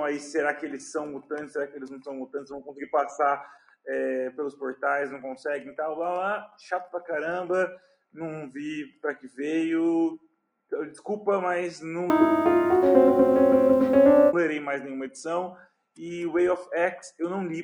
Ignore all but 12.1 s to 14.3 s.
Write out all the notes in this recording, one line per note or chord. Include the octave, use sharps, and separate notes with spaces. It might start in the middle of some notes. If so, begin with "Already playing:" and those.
Already playing: D#4 E4
E4
F4
F#4
C#4
C4
C4
C4
C#4
C4
C4
C4
C#4
D4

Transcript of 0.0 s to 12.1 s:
aí, será que eles são mutantes, será que eles não são mutantes, vão conseguir passar é, pelos portais, não conseguem tal, blá, blá, chato pra caramba, não vi para que veio, desculpa, mas não